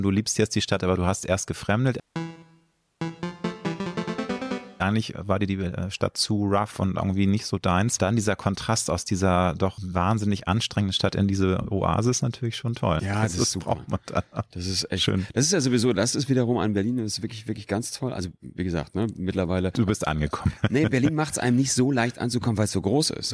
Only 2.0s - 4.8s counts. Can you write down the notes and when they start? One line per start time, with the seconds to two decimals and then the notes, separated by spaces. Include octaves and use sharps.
2.16 E3
3.01 E3
3.23 F3
3.44 F3 A3
3.65 E3 G3
3.79 G3
3.86 F3
3.97 F3 A3
4.08 F3 A3
4.18 A3 C4
4.29 G3 B3
4.41 C4
4.51 G3 B3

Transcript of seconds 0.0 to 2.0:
Du liebst jetzt die Stadt, aber du hast erst gefremdet.